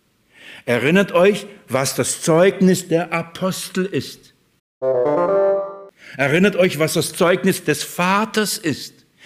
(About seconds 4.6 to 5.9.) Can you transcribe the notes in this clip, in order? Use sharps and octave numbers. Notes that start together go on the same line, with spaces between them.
C3
B2
D3
F3
G3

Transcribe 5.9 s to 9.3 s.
Erinnert euch, was das Zeugnis des Vaters ist.